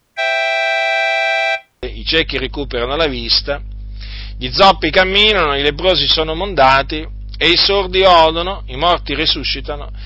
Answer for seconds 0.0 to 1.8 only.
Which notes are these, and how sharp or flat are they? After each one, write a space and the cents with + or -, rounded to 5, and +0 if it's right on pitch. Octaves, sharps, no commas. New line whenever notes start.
C5 +0 E5 +5 G5 +0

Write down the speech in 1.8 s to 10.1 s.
i ciechi recuperano la vista, gli zoppi camminano, i lebrosi sono mondati, e i sordi odono, i morti risuscitano,